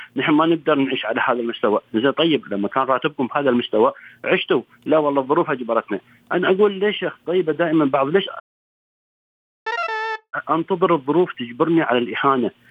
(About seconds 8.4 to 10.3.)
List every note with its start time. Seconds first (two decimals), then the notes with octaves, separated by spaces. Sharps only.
9.66 A4
9.72 A#4
9.77 F5
9.83 E5
9.88 A4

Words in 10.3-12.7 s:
أنتظر الظروف تجبرني على الإهانة؟